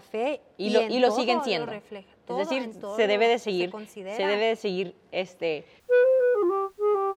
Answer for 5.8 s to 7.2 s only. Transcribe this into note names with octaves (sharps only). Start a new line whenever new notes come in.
B4
C5
B4
G#4
F4
G4
G#4
G4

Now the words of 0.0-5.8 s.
fe. Y, lo, y lo siguen siendo. es decir, se debe de seguir, se, se debe de seguir este